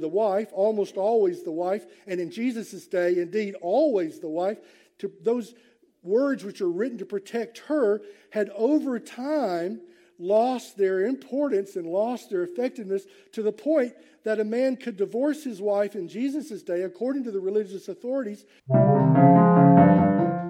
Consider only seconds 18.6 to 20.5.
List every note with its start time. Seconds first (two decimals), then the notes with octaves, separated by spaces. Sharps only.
18.69 C3
18.74 G3
18.84 C#3
18.95 C3
19.00 D#3
19.15 C#3 F3
19.36 G#3
19.56 C#3
19.77 G2
19.98 G2
20.19 F3